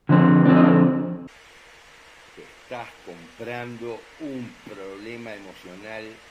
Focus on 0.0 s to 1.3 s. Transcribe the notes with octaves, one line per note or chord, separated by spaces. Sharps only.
D3 F3 C4
D3 F3 C4 D4
D#4
D4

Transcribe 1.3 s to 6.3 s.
te estás comprando un problema emocional